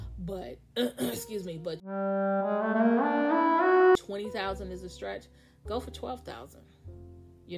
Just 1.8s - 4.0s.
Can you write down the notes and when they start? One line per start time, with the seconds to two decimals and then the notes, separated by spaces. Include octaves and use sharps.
1.81 G3
2.42 G#3
2.62 A3
2.74 A3
2.82 A#3
3.02 D4
3.32 E4
3.62 F#4